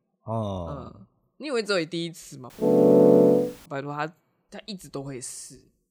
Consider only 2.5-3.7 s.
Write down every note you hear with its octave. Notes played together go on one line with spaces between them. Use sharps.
C#3 F#3 A3 B3 D4